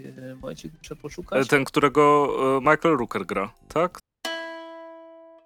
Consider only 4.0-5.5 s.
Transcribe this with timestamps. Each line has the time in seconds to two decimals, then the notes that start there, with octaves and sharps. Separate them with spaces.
4.25 E4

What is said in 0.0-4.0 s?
e momencie muszę poszukać. E, ten, którego e, Michael Rooker gra, tak?